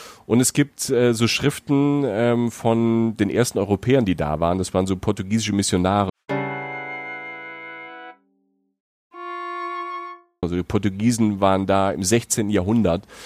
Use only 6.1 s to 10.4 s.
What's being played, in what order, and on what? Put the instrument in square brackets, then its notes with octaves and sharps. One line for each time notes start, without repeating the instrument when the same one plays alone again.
[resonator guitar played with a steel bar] C#3 [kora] G3 C#4 A4 [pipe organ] E4 B4 F#5 [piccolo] C7
[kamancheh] F4 C#6